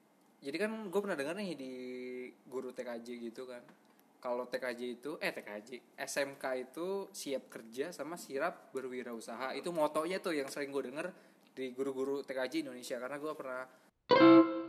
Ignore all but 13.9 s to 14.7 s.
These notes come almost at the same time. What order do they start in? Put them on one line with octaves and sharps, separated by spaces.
B4 C5 E4